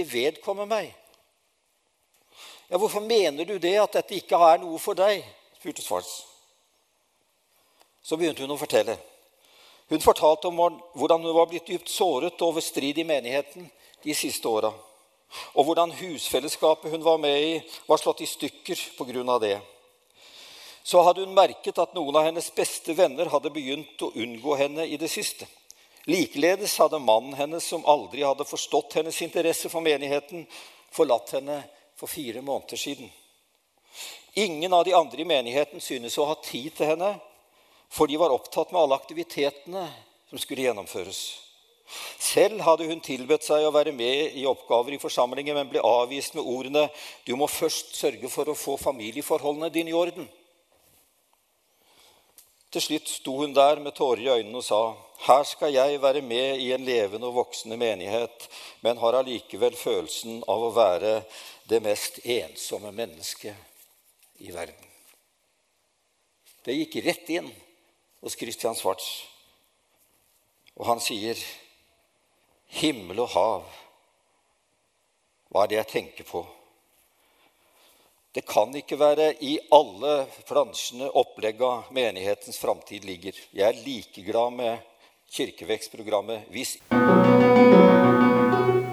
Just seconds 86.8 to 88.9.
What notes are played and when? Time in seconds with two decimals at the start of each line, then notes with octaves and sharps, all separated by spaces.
86.91 B2
87.08 F#3
87.24 B3
87.40 B3
87.56 B3
87.72 F#3
87.88 B2
88.04 B2
88.21 B3
88.36 B2
88.52 F#4
88.68 F#4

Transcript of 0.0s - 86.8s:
vedkommer meg.' 'Ja, hvorfor mener du det, at dette ikke er noe for deg?' spurte Svarts. Så begynte hun å fortelle. Hun fortalte om hvordan hun var blitt dypt såret over strid i menigheten de siste åra og hvordan husfellesskapet hun var med i, var slått i stykker pga. det. Så hadde hun merket at noen av hennes beste venner hadde begynt å unngå henne i det siste. Likeledes hadde mannen hennes, som aldri hadde forstått hennes interesse for menigheten, forlatt henne for fire måneder siden. Ingen av de andre i menigheten synes å ha tid til henne, for de var opptatt med alle aktivitetene som skulle gjennomføres. Selv hadde hun tilbudt seg å være med i oppgaver i forsamlingen, men ble avvist med ordene 'Du må først sørge for å få familieforholdene dine i orden'. Til slutt sto hun der med tårer i øynene og sa, 'Her skal jeg være med i en levende og voksende menighet', men har allikevel følelsen av å være det mest ensomme mennesket i verden. Det gikk rett inn hos Christian Svarts, og han sier Himmel og hav. Hva er det jeg tenker på? Det kan ikke være i alle plansjene opplegga menighetens framtid ligger. Jeg er like glad med kirkevekstprogrammet hvis